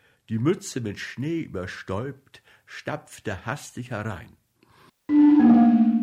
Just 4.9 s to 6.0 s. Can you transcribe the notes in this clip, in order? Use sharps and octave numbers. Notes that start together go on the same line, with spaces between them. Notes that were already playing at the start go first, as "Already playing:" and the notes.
D4
C#4
D#4
A#3
A3